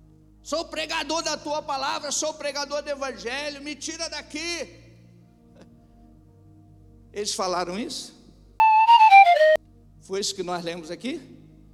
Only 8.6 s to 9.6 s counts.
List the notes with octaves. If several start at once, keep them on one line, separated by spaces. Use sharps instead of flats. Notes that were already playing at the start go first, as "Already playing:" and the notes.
Already playing: A5
A#5
A5
G5
F5
D5
D#5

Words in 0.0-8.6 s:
Sou pregador da tua palavra, sou pregador do evangelho, me tira daqui. Eles falaram isso?